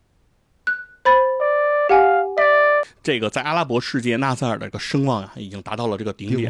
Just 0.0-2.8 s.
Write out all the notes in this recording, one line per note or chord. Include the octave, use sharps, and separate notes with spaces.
F#6
C5 B5 A6
D5
G4 F5 F#5 G#5
D5 E5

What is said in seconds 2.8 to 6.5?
这个在阿拉伯世界纳赛尔的这个声望啊，已经达到了这个顶点。